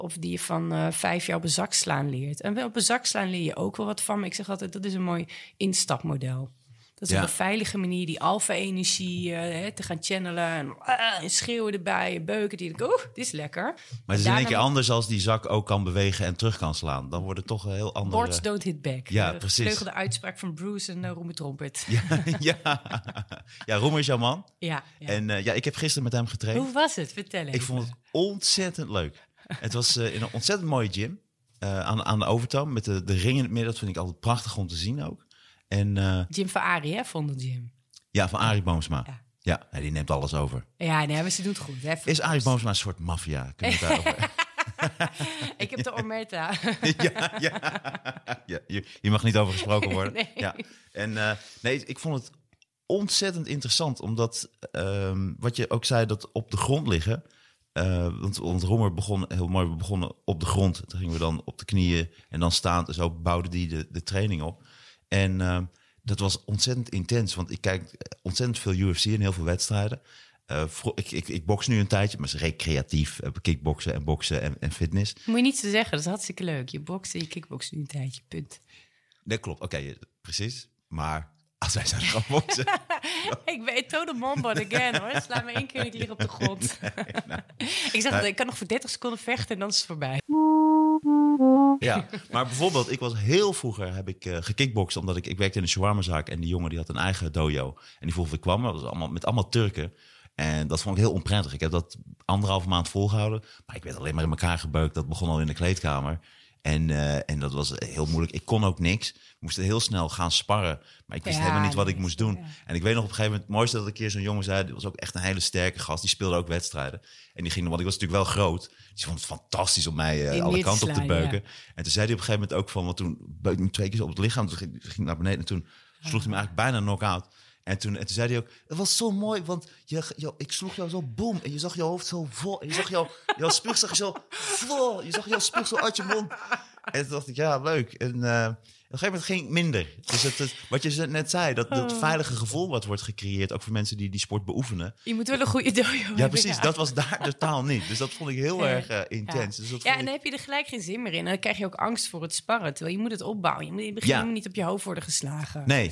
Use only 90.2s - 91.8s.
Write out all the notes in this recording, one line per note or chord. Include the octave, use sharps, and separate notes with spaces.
D4
D#4
D4
C4
C#4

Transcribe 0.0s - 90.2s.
of die je van uh, vijf jaar op een zak slaan leert. En op een zak slaan leer je ook wel wat van. Maar ik zeg altijd, dat is een mooi instapmodel. Dat is ja. een veilige manier die alfa-energie uh, te gaan channelen. En, uh, en, schreeuwen erbij, beuken. Die oeh, dit is lekker. Maar het is in één keer anders als die zak ook kan bewegen en terug kan slaan. Dan wordt het toch een heel andere... Words don't hit back. Ja, de precies. de uitspraak van Bruce en uh, Roemer Trompet. Ja, ja. ja, Roemer is jouw man. Ja. ja. En uh, ja, ik heb gisteren met hem getraind. Hoe was het? Vertel even. Ik vond het ontzettend leuk. het was in een ontzettend mooie gym. Aan, aan de overtoom met de, de ring in het midden. Dat vind ik altijd prachtig om te zien ook. En, uh, Jim van Arie, hè, vond het Jim. Ja, van Arie Boomsma. Ja. ja, die neemt alles over. Ja, nee, maar ze doet goed. Hè, is Arie Boomsma een soort maffia? Ik heb de Omerta. ja, ja, ja je, je, mag niet over gesproken worden. nee. Ja. En uh, nee, ik vond het ontzettend interessant, omdat um, wat je ook zei, dat op de grond liggen. Uh, want, want Roemer begon heel mooi, we begonnen op de grond. Toen gingen we dan op de knieën en dan staand. En zo bouwde die de, de training op. En uh, dat was ontzettend intens, want ik kijk ontzettend veel UFC en heel veel wedstrijden. Uh, ik, ik, ik box nu een tijdje, maar is recreatief. Uh, kickboksen en boksen en, en, fitness. Moet je niet zo zeggen, dat is hartstikke leuk. Je bokst en je kickbokst nu een tijdje, punt. Nee, klopt. Oké, okay, precies. Maar als wij zijn gaan boksen. ik weet total mombot again hoor. Sla me één keer niet hier op de grond. nou, ik zeg, nou, ik kan nog voor 30 seconden vechten en dan is het voorbij.